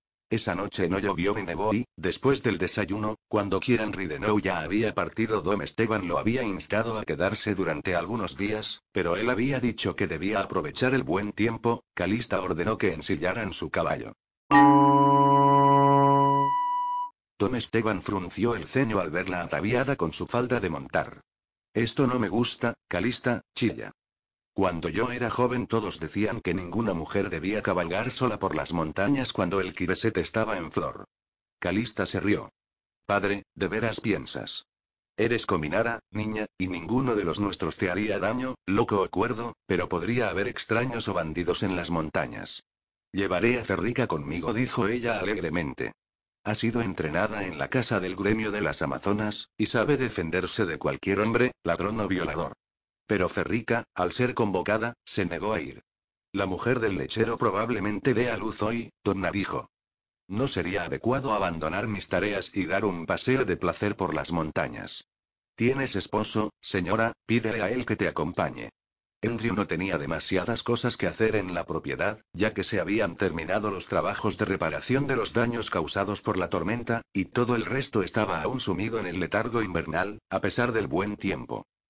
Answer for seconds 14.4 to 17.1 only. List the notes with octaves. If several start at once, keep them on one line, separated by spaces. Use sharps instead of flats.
C#3 D4 G#5 B5 A#6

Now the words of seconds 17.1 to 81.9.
Dom Esteban frunció el ceño al verla ataviada con su falda de montar. Esto no me gusta, Calista, chilla. Cuando yo era joven todos decían que ninguna mujer debía cabalgar sola por las montañas cuando el Kireset estaba en flor. Calista se rió. Padre, ¿de veras piensas? Eres cominara, niña, y ninguno de los nuestros te haría daño, loco o cuerdo, pero podría haber extraños o bandidos en las montañas. Llevaré a Ferrica conmigo, dijo ella alegremente. Ha sido entrenada en la casa del gremio de las Amazonas, y sabe defenderse de cualquier hombre, ladrón o violador. Pero Ferrica, al ser convocada, se negó a ir. La mujer del lechero probablemente dé a luz hoy, Donna dijo. No sería adecuado abandonar mis tareas y dar un paseo de placer por las montañas. Tienes esposo, señora, pídele a él que te acompañe. Andrew no tenía demasiadas cosas que hacer en la propiedad, ya que se habían terminado los trabajos de reparación de los daños causados por la tormenta, y todo el resto estaba aún sumido en el letargo invernal, a pesar del buen tiempo.